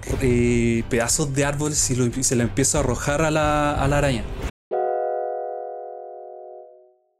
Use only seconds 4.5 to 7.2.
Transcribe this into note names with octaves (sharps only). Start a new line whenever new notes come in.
F#4 G#4 B4 D#5 F5 F#5